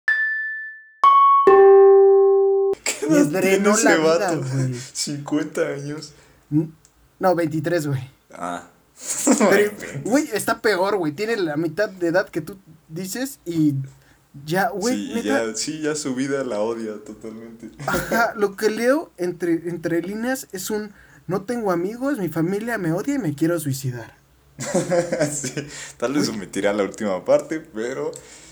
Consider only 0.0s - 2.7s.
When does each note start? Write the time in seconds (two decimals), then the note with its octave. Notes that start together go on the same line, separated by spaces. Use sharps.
0.08 A6
1.04 C#6
1.47 G4